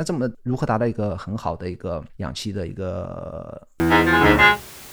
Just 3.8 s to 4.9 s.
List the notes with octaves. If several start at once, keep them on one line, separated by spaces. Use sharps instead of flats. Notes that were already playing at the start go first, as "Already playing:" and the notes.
Already playing: E2 E3
G#2
F3 G#3
D2 G#2 D3
B1 B2
F3 G#3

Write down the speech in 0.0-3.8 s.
那这么如何达到一个很好的一个氧气的一个？